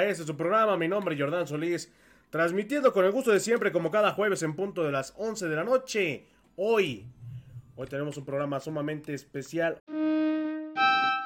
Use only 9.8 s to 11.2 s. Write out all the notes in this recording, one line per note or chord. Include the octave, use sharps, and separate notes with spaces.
D#4
G5 E6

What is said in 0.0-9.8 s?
este su programa. Mi nombre es Jordán Solís, transmitiendo con el gusto de siempre, como cada jueves en punto de las 11 de la noche. Hoy, hoy tenemos un programa sumamente especial.